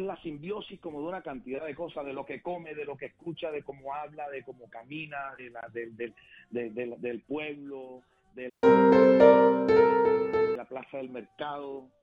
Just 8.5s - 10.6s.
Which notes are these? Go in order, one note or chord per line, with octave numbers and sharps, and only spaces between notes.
C3 G3 C4 A#4
A4 C5
A#4 D5
A4
A#4
A4
A4